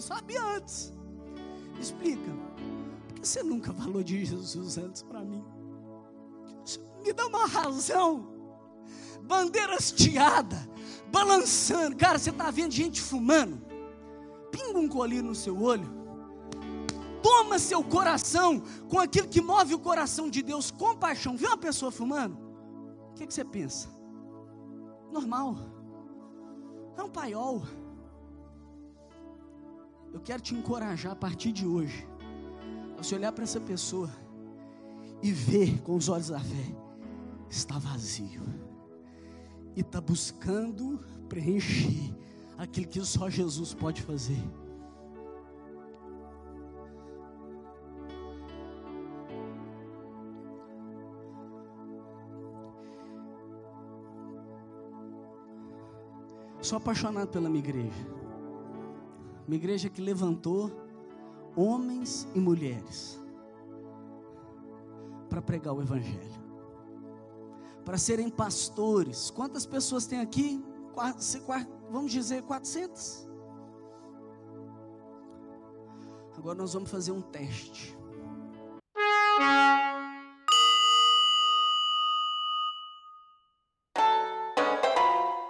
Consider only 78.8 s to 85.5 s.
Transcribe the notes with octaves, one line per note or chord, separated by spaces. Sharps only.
G#4
C#4
D#6 F#7
F#3 A4
D3 G#3 B3 C#4
C5 E5 G5
F#3 F4 B5